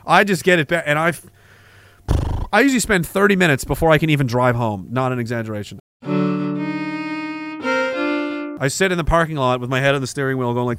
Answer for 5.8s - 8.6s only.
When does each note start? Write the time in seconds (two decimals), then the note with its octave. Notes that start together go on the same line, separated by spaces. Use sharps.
6.04 D3 F#3 D4
6.57 D#4
7.61 C4 A#4 C5
7.94 D4 F4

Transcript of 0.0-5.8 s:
I just get it back, and I I usually spend 30 minutes before I can even drive home. Not an exaggeration.